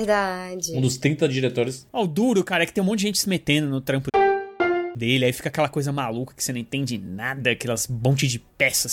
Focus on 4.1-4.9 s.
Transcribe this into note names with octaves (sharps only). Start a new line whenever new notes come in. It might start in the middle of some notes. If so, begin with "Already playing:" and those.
G4 G5
F4 F5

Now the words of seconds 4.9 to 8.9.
dele, aí fica aquela coisa maluca que você não entende nada, aquelas monte de peças